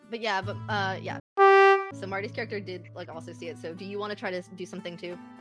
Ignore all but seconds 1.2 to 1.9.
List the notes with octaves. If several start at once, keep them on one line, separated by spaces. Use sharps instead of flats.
G4